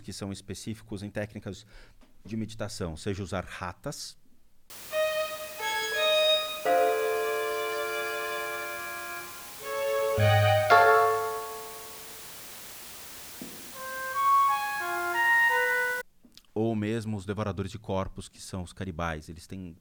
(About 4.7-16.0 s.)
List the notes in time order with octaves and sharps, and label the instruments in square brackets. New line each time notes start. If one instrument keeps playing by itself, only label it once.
[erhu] D#5
[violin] A4 G#6
D#5 D#6
[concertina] F4 G#5 D6 [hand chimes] A4 [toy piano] C5 F5 [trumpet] D5
[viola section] A4 C#5
[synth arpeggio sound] G#2 G#6 C#7 [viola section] D#5 F#5 G5
[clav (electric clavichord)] A4 C#5 F5
[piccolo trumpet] C5
C#6
G#5
F4
A#5
B4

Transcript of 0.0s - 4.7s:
que são específicos em técnicas de meditação, seja os arhatas